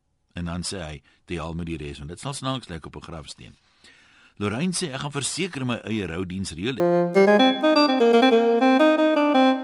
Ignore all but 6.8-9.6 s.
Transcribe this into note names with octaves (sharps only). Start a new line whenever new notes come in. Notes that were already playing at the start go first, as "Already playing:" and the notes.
Already playing: F3
G3
G#3
C4
D#4
D4
C4
A#3
A#3
C4
A#3
C4
D#4
D#4
D4
C4